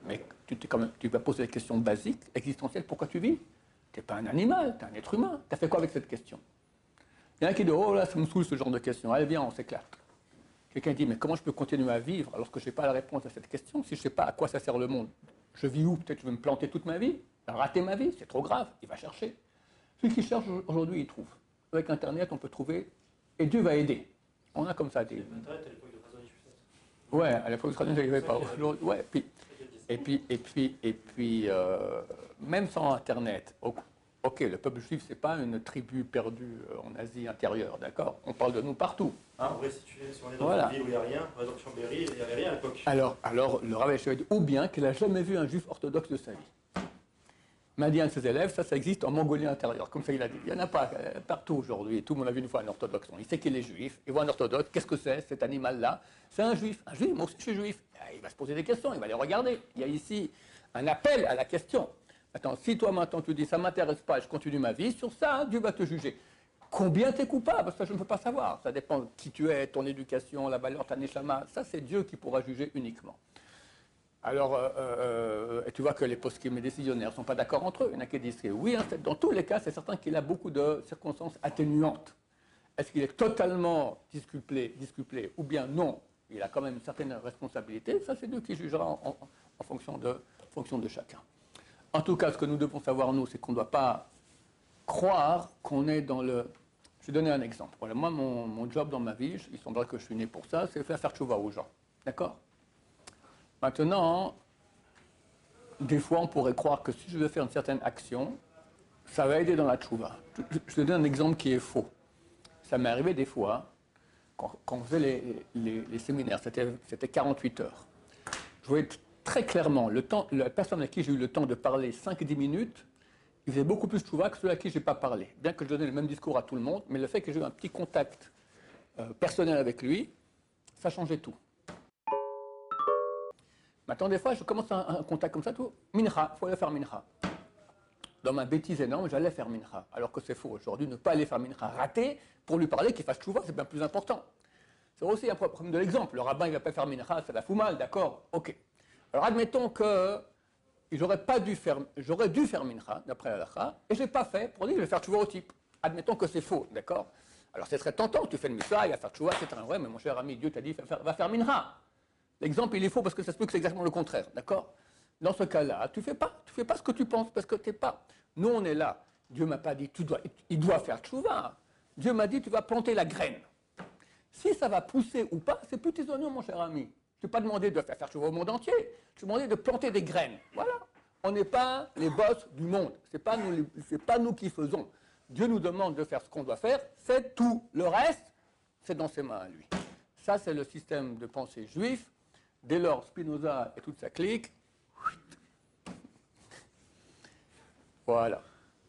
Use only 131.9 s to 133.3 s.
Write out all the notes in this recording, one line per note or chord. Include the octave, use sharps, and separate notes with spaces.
A5
G#4 C#5 B5
E6
D6
G#4 B4 D5 C#6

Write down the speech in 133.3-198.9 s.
Maintenant, des fois, je commence un, contact comme ça, tout. Mincha, il faut aller faire mincha. Dans ma bêtise énorme, j'allais faire mincha. Alors que c'est faux aujourd'hui, ne pas aller faire mincha, rater, pour lui parler, qu'il fasse tchouva, c'est bien plus important. C'est aussi un problème de l'exemple. Le rabbin, il ne va pas faire mincha, ça la fout mal, d'accord Ok. Alors admettons que j'aurais pas dû faire, j'aurais dû faire mincha, d'après la halakha, et je l'ai pas fait pour dire je vais faire tchouva au type. Admettons que c'est faux, d'accord? Alors ce serait tentant, tu fais le missa, il va faire tchouva, c'est un ouais, mais mon cher ami, Dieu t'a dit, va faire, va faire mincha. L'exemple, il est faux parce que ça se peut que c'est exactement le contraire, d'accord? Dans ce cas-là, tu fais pas, tu fais pas ce que tu penses parce que t'es pas. Nous, on est là. Dieu m'a pas dit, il doit faire tchouva. Dieu m'a dit, tu vas planter la graine. Si ça va pousser ou pas, c'est plus tes honneurs, mon cher ami. Je t'ai pas demandé de faire faire tchouva au monde entier. Je t'ai demandé de planter des graines. Voilà. On n'est pas les boss du monde. C'est pas nous, pas nous qui faisons. Dieu nous demande de faire ce qu'on doit faire. C'est tout. Le reste, c'est dans ses mains à lui. Ça, c'est le système de pensée juif. Dès lors, Spinoza et toute sa clique. Voilà.